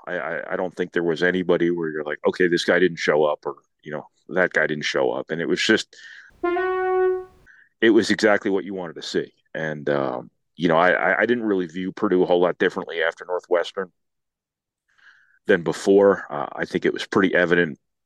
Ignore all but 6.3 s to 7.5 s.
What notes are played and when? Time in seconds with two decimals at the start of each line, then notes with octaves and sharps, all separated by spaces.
6.43 F4
6.56 F#4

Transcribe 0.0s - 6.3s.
I, I, I, don't think there was anybody where you're like, okay, this guy didn't show up, or you know, that guy didn't show up, and it was just,